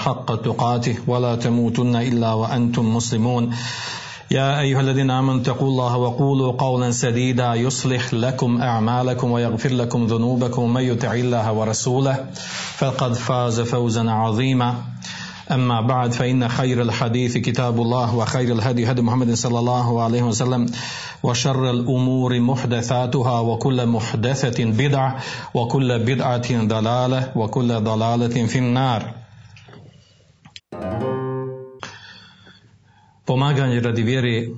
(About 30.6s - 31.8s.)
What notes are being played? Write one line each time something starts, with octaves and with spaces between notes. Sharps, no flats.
F2
F#2
A#2
C3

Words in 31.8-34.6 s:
Pomaganje radi vjere